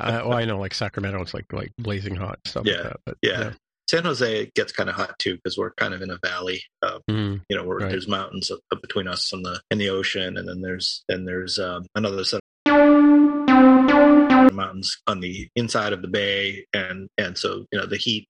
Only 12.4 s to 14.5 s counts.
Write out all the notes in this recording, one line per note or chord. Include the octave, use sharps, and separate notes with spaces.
D4
C4
D4
C4